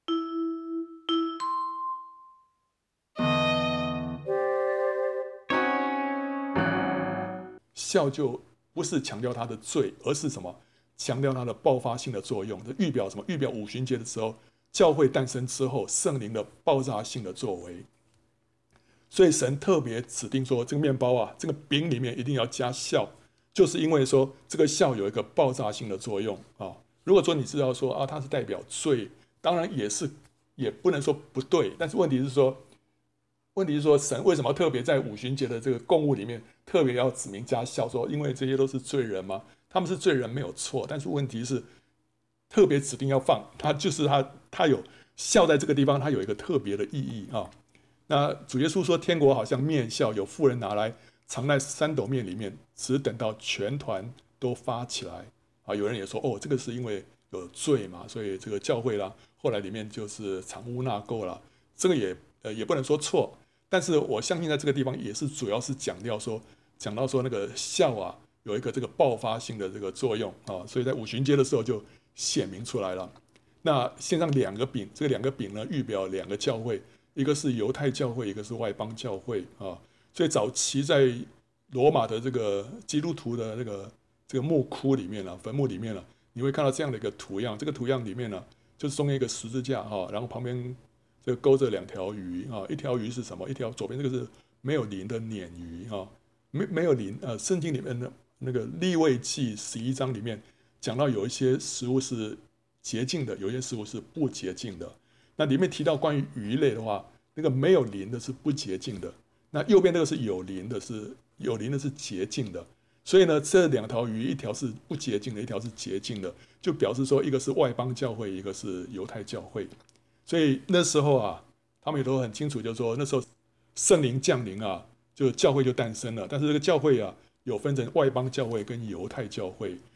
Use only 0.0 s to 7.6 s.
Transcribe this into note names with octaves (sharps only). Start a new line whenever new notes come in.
E4
E4
C6
E2 D3 D#5
G4 C5 D5
C4 C#4 D#4 F#4 C#5
G#1 E3 F#3 F#6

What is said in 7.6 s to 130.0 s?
酵就不是强调它的罪，而是什么？强调它的爆发性的作用，这预表什么？预表五旬节的时候，教会诞生之后，圣灵的爆炸性的作为。所以神特别指定说，这个面包啊，这个饼里面一定要加酵，就是因为说这个酵有一个爆炸性的作用啊。如果说你知道说啊，它是代表罪，当然也是也不能说不对，但是问题是说，问题是说，神为什么特别在五旬节的这个供物里面特别要指名加效？说因为这些都是罪人吗？他们是罪人没有错，但是问题是特别指定要放，他就是他他有笑在这个地方，他有一个特别的意义啊。那主耶稣说，天国好像面笑，有妇人拿来藏在三斗面里面，只等到全团都发起来啊。有人也说，哦，这个是因为有罪嘛，所以这个教会啦，后来里面就是藏污纳垢了。这个也呃也不能说错，但是我相信在这个地方也是主要是讲到说，讲到说那个酵啊。有一个这个爆发性的这个作用啊，所以在五旬节的时候就显明出来了。那献上两个饼，这两个饼呢，预表两个教会，一个是犹太教会，一个是外邦教会啊。所以早期在罗马的这个基督徒的这个这个墓窟里面啊，坟墓里面啊，你会看到这样的一个图样。这个图样里面呢，就是中间一个十字架哈，然后旁边就勾着两条鱼啊，一条鱼是什么？一条左边这个是没有鳞的鲶鱼啊，没没有鳞呃，圣经里面的。那个利未记十一章里面讲到有一些食物是洁净的，有些食物是不洁净的。那里面提到关于鱼类的话，那个没有鳞的是不洁净的，那右边那个是有鳞的，是有鳞的是洁净的。所以呢，这两条鱼一条是不洁净的，一条是洁净的，就表示说一个是外邦教会，一个是犹太教会。所以那时候啊，他们也都很清楚，就是说那时候圣灵降临啊，就教会就诞生了。但是这个教会啊。有分成外邦教会跟犹太教会。